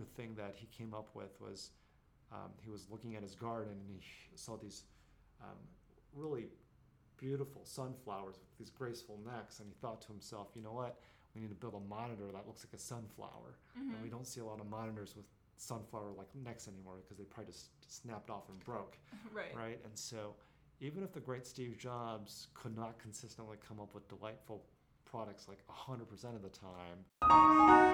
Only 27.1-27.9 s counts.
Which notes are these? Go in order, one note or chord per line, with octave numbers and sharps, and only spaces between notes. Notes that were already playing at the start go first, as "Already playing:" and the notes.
D#6
D#4 A#5 C#6
D#4
G#5
F#4 F#5 A#5